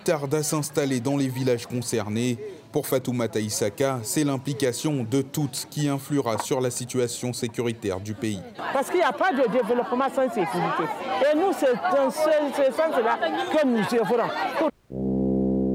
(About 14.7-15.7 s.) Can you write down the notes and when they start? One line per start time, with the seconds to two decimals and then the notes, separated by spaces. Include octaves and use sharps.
14.91 C2